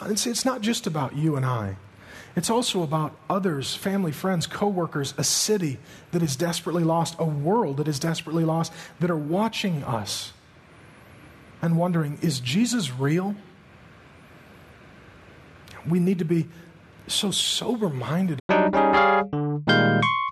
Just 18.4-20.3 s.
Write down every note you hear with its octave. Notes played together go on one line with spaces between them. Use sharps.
F#3 G3 D4 D#4
G3 C#4 D#4 G#4
G3 G#4 C#5 F5
D3
A#2 D#3 G3 G#3 F5 G6
C6 C#6